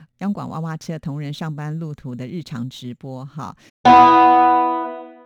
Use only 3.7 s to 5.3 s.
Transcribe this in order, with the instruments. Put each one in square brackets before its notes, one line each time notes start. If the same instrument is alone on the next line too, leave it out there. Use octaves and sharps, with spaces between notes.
[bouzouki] B3 E4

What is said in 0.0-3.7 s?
央广娃娃车同仁上班路途的日常直播哈。